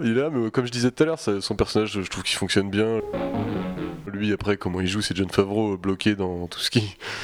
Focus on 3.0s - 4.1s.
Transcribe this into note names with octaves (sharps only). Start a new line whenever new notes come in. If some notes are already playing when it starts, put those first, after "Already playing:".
Already playing: G#4
A#1 A#2 C#4
G#1 G#2 A#3
G#2
F#2 F#3
F2 D#3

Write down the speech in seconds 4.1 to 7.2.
Lui, après, comment il joue, c'est John Favreau bloqué dans tout ce qui,